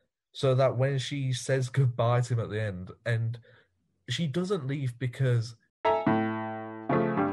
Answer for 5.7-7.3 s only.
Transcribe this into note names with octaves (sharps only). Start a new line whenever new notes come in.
A4 E5 G#5 A#5
A2
C#3 F3 A3
G2 G3